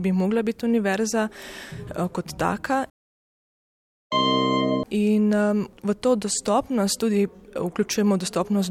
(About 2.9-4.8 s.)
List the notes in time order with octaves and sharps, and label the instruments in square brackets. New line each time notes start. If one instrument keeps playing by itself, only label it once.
[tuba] C2 [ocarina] D#5 [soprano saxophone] C6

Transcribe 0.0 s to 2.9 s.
bi mogla biti univerza eh, kot taka